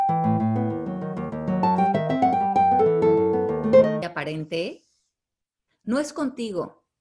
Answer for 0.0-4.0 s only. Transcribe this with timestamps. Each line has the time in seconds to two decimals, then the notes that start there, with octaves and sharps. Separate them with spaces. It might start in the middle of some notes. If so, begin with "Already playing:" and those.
Already playing: G5
0.09 E3
0.24 A2
0.40 A2
0.56 B3
0.70 D#2
0.86 F#3
1.01 D#3
1.17 D#2
1.32 D#2
1.48 F#3
1.63 F#2 A5
1.78 G3 G5
1.94 D#3 E5
2.09 C4 E5
2.22 F#2 F#5
2.33 G5
2.40 G3
2.56 F#2 G5
2.71 B3
2.79 A4
2.86 E3
3.02 F#2 A4
3.17 F#2
3.33 B3
3.49 D#2
3.64 A3
3.73 C5
3.79 D#3
3.84 D#5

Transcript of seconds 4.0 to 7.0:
aparente, no es contigo.